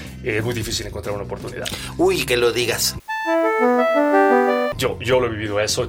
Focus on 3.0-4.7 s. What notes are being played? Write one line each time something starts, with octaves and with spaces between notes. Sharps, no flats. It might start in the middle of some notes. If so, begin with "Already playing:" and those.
A5
E4
A4
B3
E5
D4
G4
B3
D5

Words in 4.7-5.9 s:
Yo, yo lo he vivido eso,